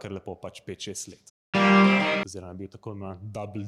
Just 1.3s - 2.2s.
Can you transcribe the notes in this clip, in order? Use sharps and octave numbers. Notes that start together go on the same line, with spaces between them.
A#2 G3 A#3
C3 C4
D#3 D#4